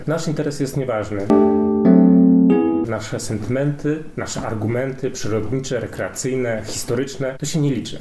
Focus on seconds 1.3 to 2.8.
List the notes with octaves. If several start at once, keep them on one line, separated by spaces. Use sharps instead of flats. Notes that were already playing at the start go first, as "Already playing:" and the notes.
Already playing: A3 D4 G4
F#3 A3 C4
B3 E4 G#4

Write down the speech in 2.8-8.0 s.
Nasze sentymenty, nasze argumenty przyrodnicze, rekreacyjne, historyczne, to się nie liczy.